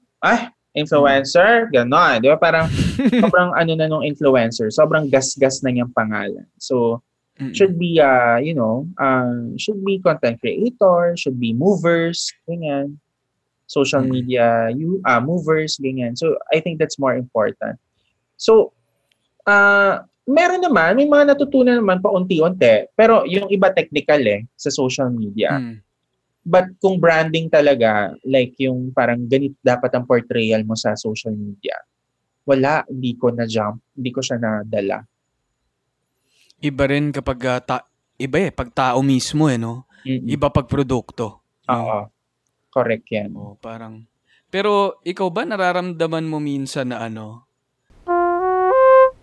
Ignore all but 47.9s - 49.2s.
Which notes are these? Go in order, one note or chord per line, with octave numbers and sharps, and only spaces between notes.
F4
F#4
C5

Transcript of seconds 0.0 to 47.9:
Ah, influencer, gano'n. Di ba? Parang sobrang ano na nung influencer. Sobrang gas-gas na niyang pangalan. So, Mm-mm. should be, uh, you know, uh, should be content creator, should be movers, ganyan. Social Mm. media you uh, movers, ganyan. So, I think that's more important. So, uh, meron naman, may mga natutunan naman pa unti-unti. Pero yung iba technical eh, sa social media. Mm. But kung branding talaga, like yung parang ganit dapat ang portrayal mo sa social media, wala, hindi ko na jump, hindi ko siya nadala. Iba rin kapag ah, ta- iba eh pag tao mismo eh no. Mm-mm. Iba pag produkto. Oo. Correct yan. Oh, parang Pero ikaw ba nararamdaman mo minsan na ano